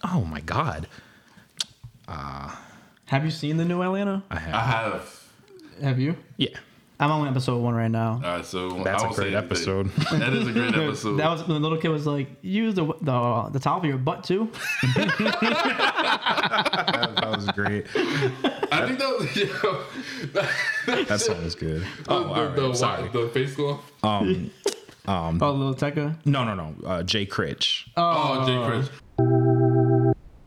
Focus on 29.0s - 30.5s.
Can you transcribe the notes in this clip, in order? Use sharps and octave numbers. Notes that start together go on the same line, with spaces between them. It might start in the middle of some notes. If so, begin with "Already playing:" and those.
B2 E4 G4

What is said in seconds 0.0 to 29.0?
oh my God. Have you seen the new Atlanta? I have. I have. Have you? yeah. I'm on episode one right now. All right, so That's I a won't great anything. episode. that is a great episode. That was the little kid was like, use the the the top of your butt too. that, that was great. I think that was. You know, That song was good. the, Oh, all right. the, the, sorry. the face glove. Oh, Lil Tecca. No, no, no. Uh, Jay Critch. Oh, Jay Chris.